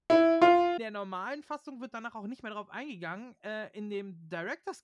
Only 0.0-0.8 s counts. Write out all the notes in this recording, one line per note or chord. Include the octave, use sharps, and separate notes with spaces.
E4
F4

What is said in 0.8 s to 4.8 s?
der normalen Fassung wird danach auch nicht mehr darauf eingegangen. Äh, in dem Director's